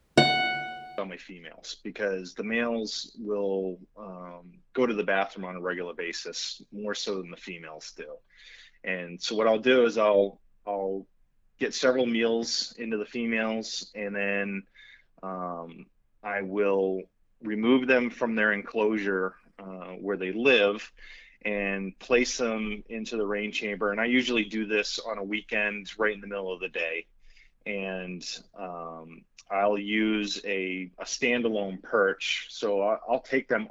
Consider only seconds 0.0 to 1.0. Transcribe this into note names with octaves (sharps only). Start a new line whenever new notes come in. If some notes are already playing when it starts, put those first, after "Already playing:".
F#5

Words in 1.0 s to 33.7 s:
on my females because the males will um, go to the bathroom on a regular basis more so than the females do. And so what I'll do is I'll I'll get several meals into the females and then um, I will remove them from their enclosure uh, where they live and place them into the rain chamber. And I usually do this on a weekend right in the middle of the day and um, I'll use a, a standalone perch. So I'll, I'll take them